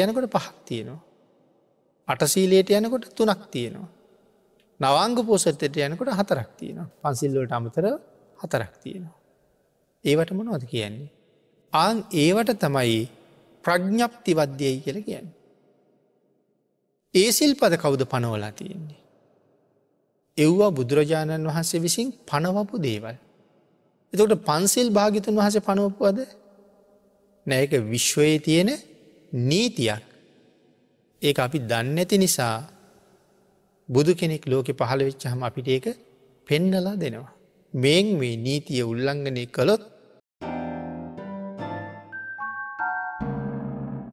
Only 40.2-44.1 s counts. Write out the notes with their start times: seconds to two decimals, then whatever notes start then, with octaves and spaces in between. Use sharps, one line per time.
40.41 E2 F3 D4 D#4 G4 F#5
41.17 G3 B4
41.58 G#2 E3 F3 D4 C5 A5
42.12 G6
42.38 G#5 C#6 G6
42.79 F#5 A5 A#5 F6 G6
43.21 C2 C#3 G#3 A#3